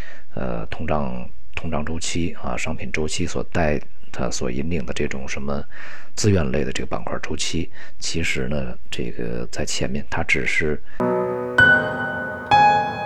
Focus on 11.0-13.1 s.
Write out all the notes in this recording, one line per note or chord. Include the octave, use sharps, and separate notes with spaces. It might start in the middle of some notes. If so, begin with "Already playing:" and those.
Already playing: B2 F#3 B3
F#6
G#5